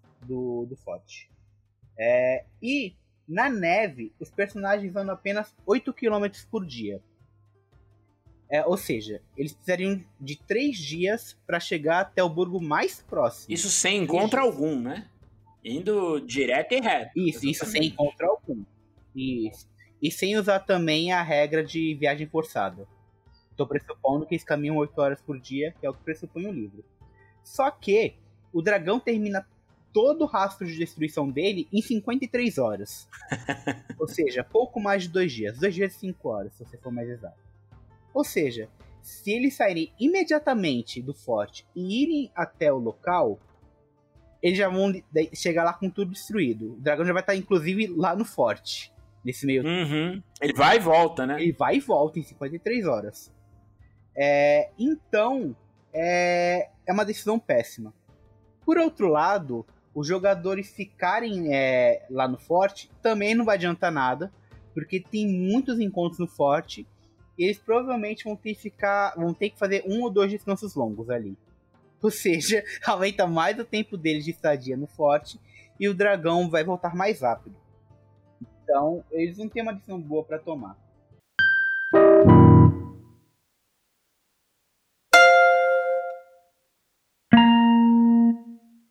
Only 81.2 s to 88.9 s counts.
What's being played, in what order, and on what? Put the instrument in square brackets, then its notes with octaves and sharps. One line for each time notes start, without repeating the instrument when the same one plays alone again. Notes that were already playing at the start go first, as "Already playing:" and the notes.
[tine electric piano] G6
E4 G4 D5 D#5
F#2 A#2 D#3 B5
[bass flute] C5 [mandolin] F5
[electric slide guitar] A#3 A#5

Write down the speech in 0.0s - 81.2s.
do, do forte. É, e na neve, os personagens andam apenas 8 km por dia. É, ou seja, eles precisariam de 3 dias para chegar até o burgo mais próximo. Isso sem encontro algum, né? Indo direto e reto. Isso, isso sem encontro algum. Isso. E sem usar também a regra de viagem forçada. Estou pressupondo que eles caminham 8 horas por dia, que é o que pressupõe o livro. Só que o dragão termina todo o rastro de destruição dele em 53 horas. Ou seja, pouco mais de dois dias. Dois dias e cinco horas, se você for mais exato. Ou seja, se eles saírem imediatamente do forte e irem até o local, eles já vão chegar lá com tudo destruído. O dragão já vai estar, inclusive, lá no forte. Nesse meio uhum. Ele vai e volta, né? Ele vai e volta em 53 horas. É, então, é, é uma decisão péssima. Por outro lado, os jogadores ficarem é, lá no forte também não vai adiantar nada, porque tem muitos encontros no forte e eles provavelmente vão ter, que ficar, vão ter que fazer um ou dois descansos longos ali. Ou seja, aumenta mais o tempo deles de estadia no forte e o dragão vai voltar mais rápido. Então, eles não têm uma decisão boa para tomar.